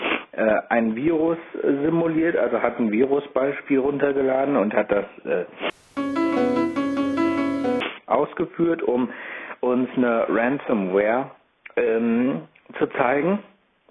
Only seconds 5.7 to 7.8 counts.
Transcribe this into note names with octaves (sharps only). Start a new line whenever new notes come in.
C#4
E4
C#4
B3
E4
C#4
C#4
E4
C#4
B3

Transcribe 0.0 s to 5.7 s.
äh, ein Virus simuliert, also hat ein Virusbeispiel runtergeladen und hat das äh,